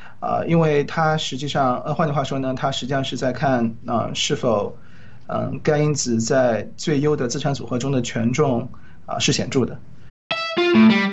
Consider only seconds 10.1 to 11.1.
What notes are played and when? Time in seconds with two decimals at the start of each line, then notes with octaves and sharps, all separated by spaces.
10.32 E5
10.58 F4
10.75 A2
10.90 G3